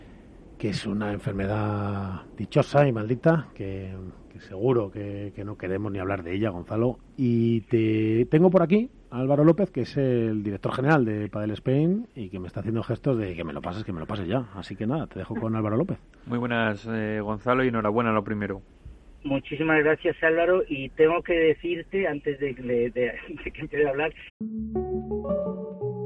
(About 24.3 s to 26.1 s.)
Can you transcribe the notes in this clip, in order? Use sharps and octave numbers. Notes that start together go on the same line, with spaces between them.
A3
C#2
C#2 F#4
A3
D2 G#4
C#5
F#3 D5
F#3 A4
F#3
B2 G#4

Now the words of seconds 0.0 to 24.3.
que es una enfermedad dichosa y maldita, que, seguro que, que, no queremos ni hablar de ella, Gonzalo. Y te tengo por aquí Álvaro López, que es el director general de Padel Spain y que me está haciendo gestos de que me lo pases, que me lo pases ya. Así que nada, te dejo con Álvaro López. Muy buenas, eh, Gonzalo, y enhorabuena lo primero. Muchísimas gracias Álvaro y tengo que decirte antes de, que empiece a hablar